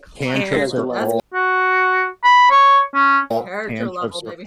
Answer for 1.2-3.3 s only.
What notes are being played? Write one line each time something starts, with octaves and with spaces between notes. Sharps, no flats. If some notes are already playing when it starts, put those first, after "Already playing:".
F#4
B5
C#5
C#4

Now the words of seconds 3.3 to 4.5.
all, Character cantrips level, are baby.